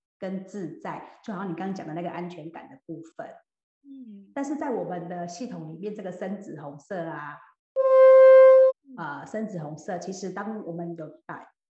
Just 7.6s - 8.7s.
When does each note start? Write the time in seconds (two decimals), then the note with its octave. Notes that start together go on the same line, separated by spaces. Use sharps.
7.78 C5